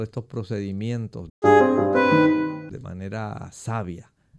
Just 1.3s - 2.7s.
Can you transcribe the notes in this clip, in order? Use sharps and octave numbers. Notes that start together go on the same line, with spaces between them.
G2 G#4
C4
G2
C4 B4
D#3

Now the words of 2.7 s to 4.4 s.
de manera sabia,